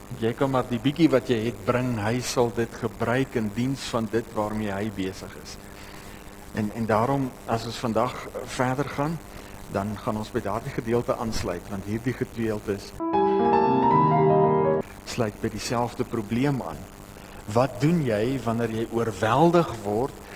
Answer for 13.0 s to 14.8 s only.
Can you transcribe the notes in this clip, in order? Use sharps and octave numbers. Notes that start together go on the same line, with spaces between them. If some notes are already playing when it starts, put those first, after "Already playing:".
Already playing: E4
G3 G#5
A#3
G#5
A5
C3
A#5
D#3 B5
F5
G3
D#5
A#3
C#5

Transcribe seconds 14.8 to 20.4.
sluit by dieselfde probleem aan. Wat doen jy wanneer jy oorweldig word